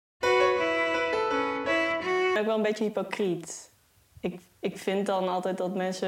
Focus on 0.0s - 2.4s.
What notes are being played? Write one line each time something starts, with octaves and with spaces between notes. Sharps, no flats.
F#4 B4
C#5
E4
B4
A4
C#4 B4
E4 C#5
F#4